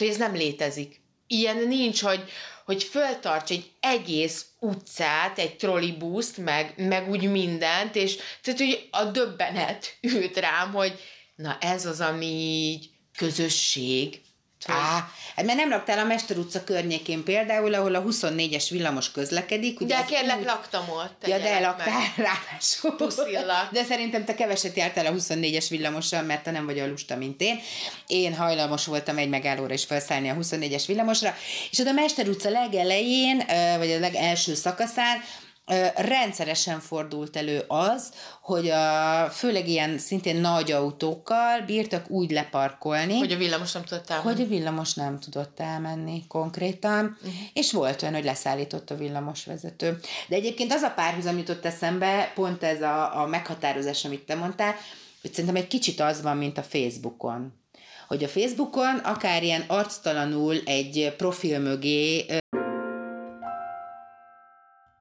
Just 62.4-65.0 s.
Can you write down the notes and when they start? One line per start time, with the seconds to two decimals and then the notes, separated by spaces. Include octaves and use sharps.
62.53 A#3 C4 F4 A4 A#4
63.42 F5 G5 E6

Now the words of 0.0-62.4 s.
hogy ez nem létezik. Ilyen nincs, hogy, hogy föltarts egy egész utcát, egy trollibuszt, meg, meg úgy mindent, és tehát, hogy a döbbenet ült rám, hogy na ez az, ami így közösség, Á, hát mert nem laktál a Mester utca környékén például, ahol a 24-es villamos közlekedik. Ugye de kérlek, út... laktam ott. Ja, de laktál ráadásul. Puszillak. De szerintem te keveset jártál a 24-es villamossal, mert te nem vagy a lusta, mint én. Én hajlamos voltam egy megállóra és felszállni a 24-es villamosra, és ott a Mester utca legelején, vagy a legelső szakaszán rendszeresen fordult elő az, hogy a, főleg ilyen szintén nagy autókkal bírtak úgy leparkolni, hogy a villamos nem tudott elmenni. Hogy a villamos nem tudott elmenni konkrétan, uh-huh. és volt olyan, hogy leszállított a villamosvezető. De egyébként az a párhuzam jutott eszembe, pont ez a, a meghatározás, amit te mondtál, hogy szerintem egy kicsit az van, mint a Facebookon hogy a Facebookon akár ilyen arctalanul egy profil mögé